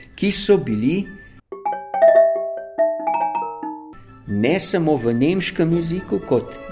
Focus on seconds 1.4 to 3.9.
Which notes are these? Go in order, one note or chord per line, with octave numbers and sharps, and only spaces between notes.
G4
G#5
C#5
C#5 G5
E5
D#5
G4 E5
G4
C#5
D#4 E5
D#4
G#5
A#5
C#5 G#5
A#5
A#4
D#4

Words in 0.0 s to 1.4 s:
ki so bili